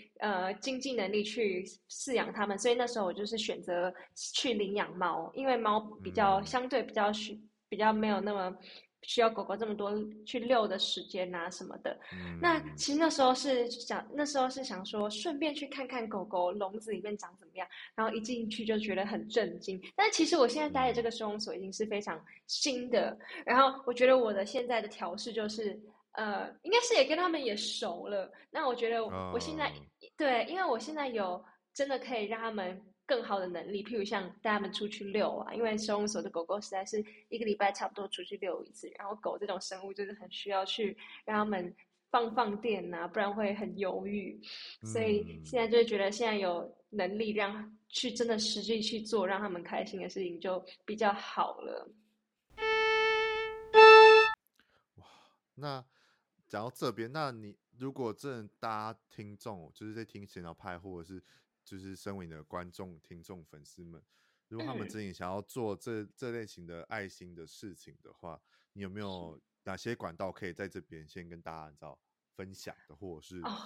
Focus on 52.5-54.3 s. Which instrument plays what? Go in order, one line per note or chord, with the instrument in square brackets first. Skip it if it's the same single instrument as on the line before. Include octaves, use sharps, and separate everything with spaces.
[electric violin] A4
[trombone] A4 [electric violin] A5 E6